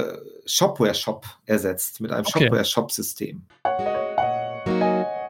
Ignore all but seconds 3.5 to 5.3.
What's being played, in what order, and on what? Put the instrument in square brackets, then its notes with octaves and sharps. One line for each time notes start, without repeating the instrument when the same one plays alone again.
[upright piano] C#5 F#5
[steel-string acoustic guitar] G#3 F#4
[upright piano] D#5
C#5
F#5
[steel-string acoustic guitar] A#2 [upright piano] D#5
[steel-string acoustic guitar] F#3 A#3 D#4 F#4
[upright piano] D#5 G#5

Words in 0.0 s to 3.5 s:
Shopware-Shop ersetzt, mit einem okay. Shopware-Shop-System.